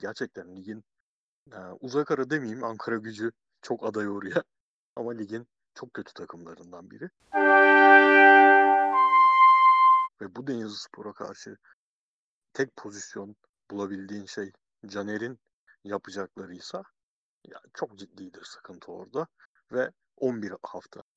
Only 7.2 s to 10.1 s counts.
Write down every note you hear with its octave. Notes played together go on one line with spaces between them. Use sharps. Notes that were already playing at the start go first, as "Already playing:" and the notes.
D4 G4 G5
C6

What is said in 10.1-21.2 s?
Ve bu Denizli Spor'a karşı tek pozisyon bulabildiğin şey Caner'in yapacaklarıysa yani çok ciddidir sıkıntı orada. Ve 11 hafta.